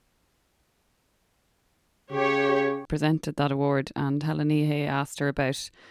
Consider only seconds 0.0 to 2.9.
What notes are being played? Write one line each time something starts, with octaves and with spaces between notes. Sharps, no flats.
C#3 G4 C#5